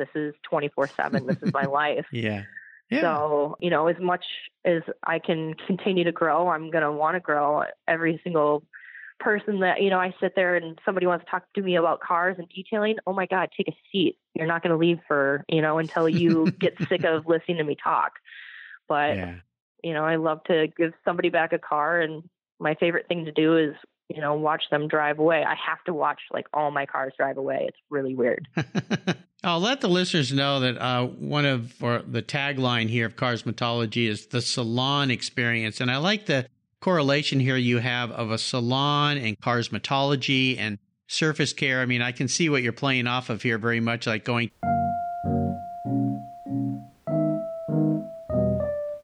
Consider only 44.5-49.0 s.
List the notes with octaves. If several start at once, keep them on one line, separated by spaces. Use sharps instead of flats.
F#2 D3 F#3 A#3 F5
F#2 D3 F#3 A#3
B2 G#3 C#4
B2 G#3 C#4
D#3 G#3 B3 D#4 E5
D#3 G#3 B3 D#4
E2 B2 G3 B3 D#5
D5